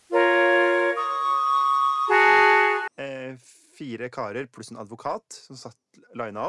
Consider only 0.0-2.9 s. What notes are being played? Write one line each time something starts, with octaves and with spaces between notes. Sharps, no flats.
F4 A#4 C#5
C#6 D#6
F#4 G#4 A5 A#5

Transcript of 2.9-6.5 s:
eh, fire karer pluss en advokat som satt lina